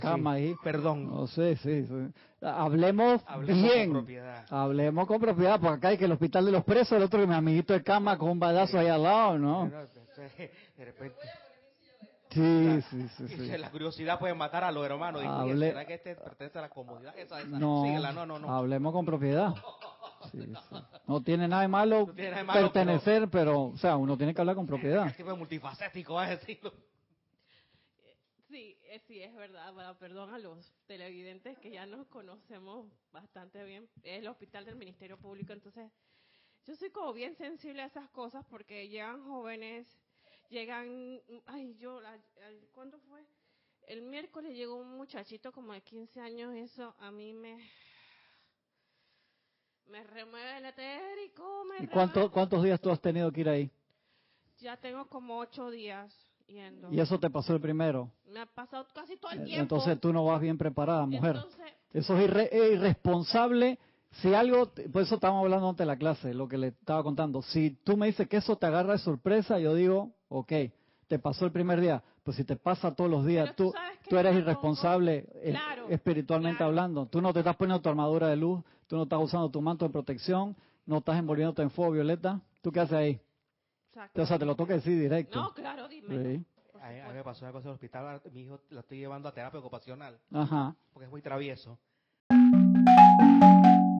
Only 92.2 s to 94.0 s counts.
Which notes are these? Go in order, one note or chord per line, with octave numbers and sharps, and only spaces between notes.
B3
F#3
B3
F#5
F#3 G#5
A#3 C#4
F#3 G#5
A#3 C#4 F#5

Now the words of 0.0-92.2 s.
cama ahí. Perdón. No sé, sí, sí. Hablemos, Hablemos bien. con propiedad. Hablemos con propiedad, porque acá hay que el hospital de los presos, el otro que mi amiguito de cama con un balazo ahí al lado, ¿no? De repente. Sí, sí, sí, sí. que La curiosidad puede matar a los hermanos. Dijo, Hable- "Oye, ¿será que este pertenece a la comodidad? Esa, esa. No, Síguela, no, no, no. hablemos con propiedad. Sí, sí. No tiene nada de malo No tiene nada de malo, pertenecer, pero... o sea, uno tiene que hablar con propiedad. Es tipo de multifacético, vas a decirlo. Sí, eh, sí, es verdad. Bueno, perdón a los televidentes que ya nos conocemos bastante bien. Es el hospital del Ministerio Público, entonces yo soy como bien sensible a esas cosas porque llegan jóvenes, llegan, ay, yo, ¿cuándo fue? El miércoles llegó un muchachito como de 15 años, eso a mí me me remueve el etérico, me ¿Y cuánto, cuántos días tú has tenido que ir ahí? Ya tengo como ocho días yendo. Y eso te pasó el primero. Me ha pasado casi todo el tiempo. Entonces tú no vas bien preparada, mujer. Entonces, Eso es irre- es irresponsable. Si algo, por eso estábamos hablando antes de la clase, lo que le estaba contando. Si tú me dices que eso te agarra de sorpresa, yo digo, ok, te pasó el primer día. Pues si te pasa todos los días, Pero tú tú, eres irresponsable eh, Claro, espiritualmente claro. hablando. Tú no te estás poniendo tu armadura de luz, tú no estás usando tu manto de protección, no estás envolviéndote en fuego violeta. ¿Tú qué haces ahí? exacto. O sea, te lo toca decir directo. No, claro, dime. Sí. A mí, a mí me pasó una cosa en el hospital. Mi hijo lo estoy llevando a terapia ocupacional Ajá. porque es muy travieso.